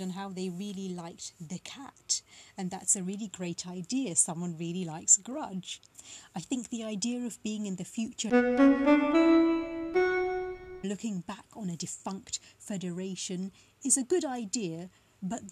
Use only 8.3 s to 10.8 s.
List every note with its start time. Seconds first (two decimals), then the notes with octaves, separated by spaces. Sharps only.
8.32 B3
8.59 C#4
8.86 D4
9.13 E4
9.95 F#4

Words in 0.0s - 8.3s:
on how they really liked the cat, and that's a really great idea. Someone really likes Grudge. I think the idea of being in the future